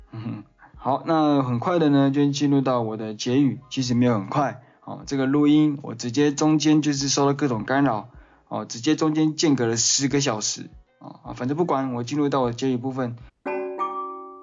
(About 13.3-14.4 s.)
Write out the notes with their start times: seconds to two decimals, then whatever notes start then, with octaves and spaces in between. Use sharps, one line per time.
13.46 C#4 F#4 D5 G5 A5 B5
13.78 E4 G5 D6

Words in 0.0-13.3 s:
嗯哼，好，那很快的呢就进入到我的结语，其实没有很快。哦，这个录音我直接中间就是受到各种干扰，哦，直接中间间隔了十个小时，啊啊，反正不管，我进入到我这一部分，